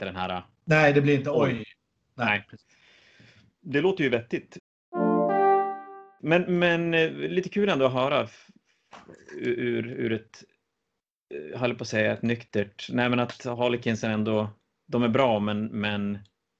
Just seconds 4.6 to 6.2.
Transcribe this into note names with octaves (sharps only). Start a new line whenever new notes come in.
F3 A3 D4 F4
G4